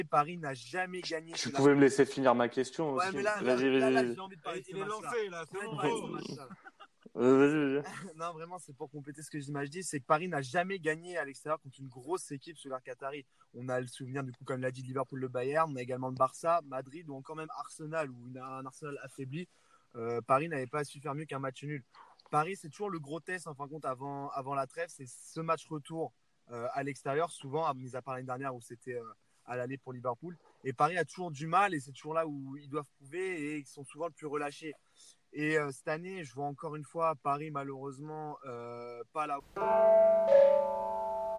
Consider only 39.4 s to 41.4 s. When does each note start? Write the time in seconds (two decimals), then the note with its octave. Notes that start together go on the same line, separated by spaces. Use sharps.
39.56 G3 A3
40.28 C#5 D5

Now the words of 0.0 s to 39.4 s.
Paris n'a jamais gagné. Tu pouvais la... me laisser finir ma question ouais, aussi. Mais là, là, là, là j'ai envie de parler Il est lancé, là. Non, vraiment, c'est pour compléter ce que je dis, c'est que Paris n'a jamais gagné à l'extérieur contre une grosse équipe sous l'air Qatari. On a le souvenir, du coup, comme l'a dit Liverpool, le Bayern, mais également le Barça, Madrid ou encore même Arsenal, où il a un Arsenal affaibli. Euh, Paris n'avait pas su faire mieux qu'un match nul. Paris, c'est toujours le gros test, en fin de compte, avant, avant la trêve, c'est ce match retour euh, à l'extérieur, souvent, mis à part l'année dernière où c'était euh, à l'aller pour Liverpool. Et Paris a toujours du mal et c'est toujours là où ils doivent prouver et ils sont souvent le plus relâchés. Et euh, cette année, je vois encore une fois Paris malheureusement euh, pas à la